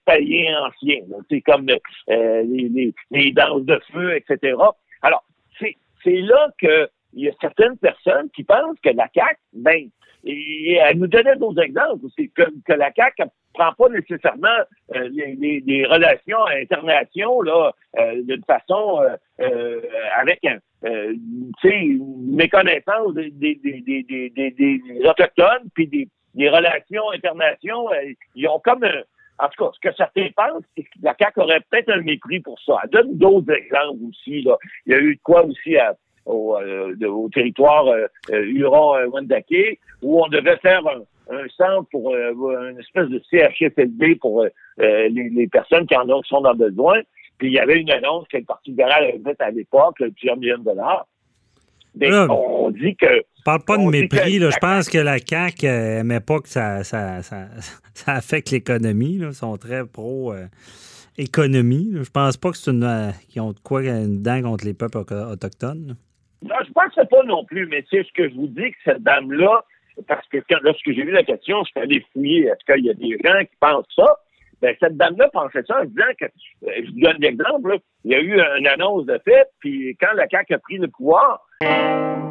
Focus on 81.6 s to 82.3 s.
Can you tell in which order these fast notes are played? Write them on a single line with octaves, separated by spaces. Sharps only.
D#3 D4 C4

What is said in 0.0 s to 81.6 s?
païens anciens. C'est comme euh, les, les, les danses de feu, etc. C'est, là que il y a certaines personnes qui pensent que la CAQ, ben, et elle nous donnait d'autres exemples, c'est que, la CAQ prend pas nécessairement euh, les, relations internationales là euh, d'une façon euh, euh avec un une méconnaissance des, des, autochtones puis des, relations internationales. ils ont comme en tout cas, ce que certains pensent, c'est que la CAQ aurait peut-être un mépris pour ça. Elle donne d'autres exemples aussi. Là. Il y a eu de quoi aussi au, euh, au, territoire euh, euh Huron-Wendake, où on devait faire un, centre pour une espèce de CHFLB pour les, les, personnes qui en ont, qui sont dans besoin. Puis il y avait une annonce que le Parti libéral avait faite à l'époque, plusieurs millions de dollars. Mais on dit que parle pas de mépris. Là. Je pense que la CAQ n'aimait pas que ça, ça, ça, ça affecte l'économie. Ils sont très pro-économie. je pense pas que c'est une. Euh, qu'ils ont de quoi une dent contre les peuples autochtones. Non, je pense pas non plus, mais c'est ce que je vous dis que cette dame-là, parce que lorsque j'ai vu la question, je suis allé fouiller. Est-ce qu'il y a des gens qui pensent ça? Ben, cette dame-là pensait ça en disant que, euh, je vous donne l'exemple, il y a eu une annonce de fait, puis quand le CAC a pris le pouvoir,